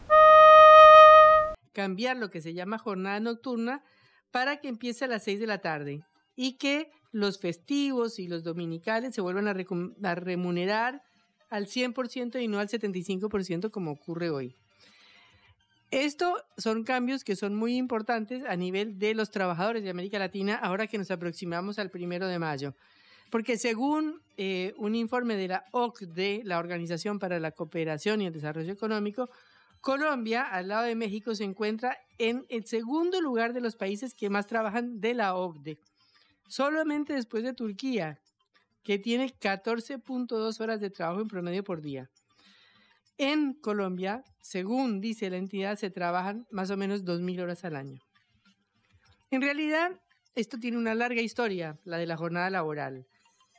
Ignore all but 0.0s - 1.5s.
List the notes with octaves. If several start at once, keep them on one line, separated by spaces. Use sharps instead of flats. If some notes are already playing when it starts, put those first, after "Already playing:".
D#5